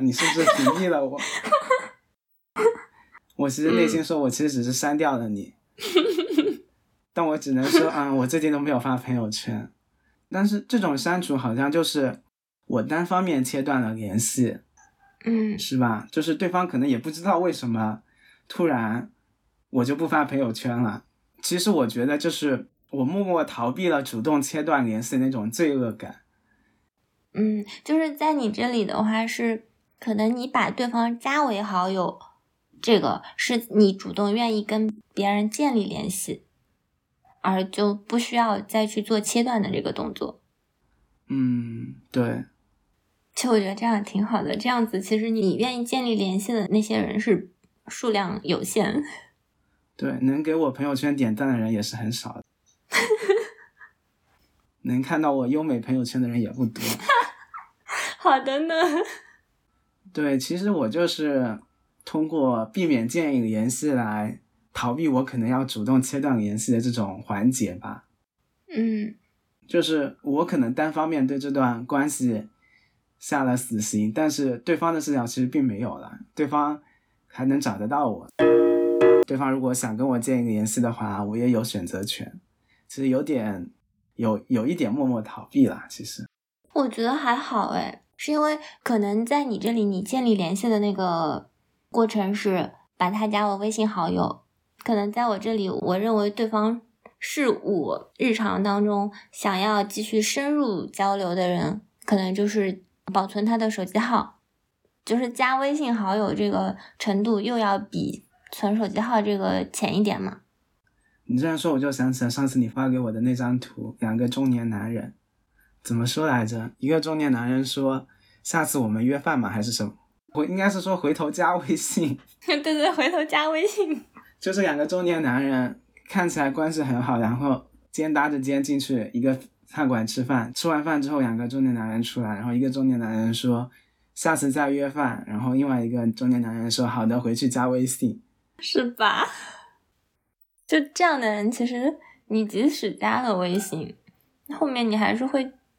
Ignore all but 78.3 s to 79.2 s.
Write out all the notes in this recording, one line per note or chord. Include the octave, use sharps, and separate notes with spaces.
D4 F4 A#4 D#5
D#4 F#4 A#4 D#5